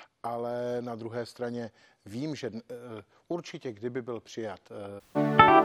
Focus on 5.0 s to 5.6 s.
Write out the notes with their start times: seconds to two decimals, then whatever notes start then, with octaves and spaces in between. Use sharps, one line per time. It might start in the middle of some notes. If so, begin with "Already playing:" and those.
5.15 D3 A3 D4 F#4
5.39 A4
5.48 E4 G4